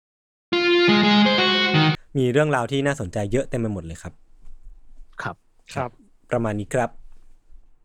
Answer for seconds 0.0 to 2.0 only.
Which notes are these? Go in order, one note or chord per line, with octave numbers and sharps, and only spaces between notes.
F4
G#3
G#3
C5
F#4
D#3